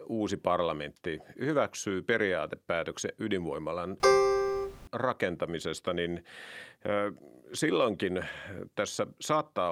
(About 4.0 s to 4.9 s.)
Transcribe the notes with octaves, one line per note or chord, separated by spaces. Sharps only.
G4 C5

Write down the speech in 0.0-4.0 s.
uusi parlamentti hyväksyy periaatepäätöksen ydinvoimalan